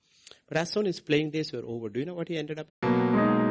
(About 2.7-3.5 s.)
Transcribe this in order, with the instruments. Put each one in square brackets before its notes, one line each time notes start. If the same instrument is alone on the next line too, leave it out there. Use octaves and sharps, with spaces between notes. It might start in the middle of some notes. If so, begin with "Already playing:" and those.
[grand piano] B2 [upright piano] F#3 A#3
[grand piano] G#3 D#4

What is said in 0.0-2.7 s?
But as soon as playing days were over, do you know what he ended up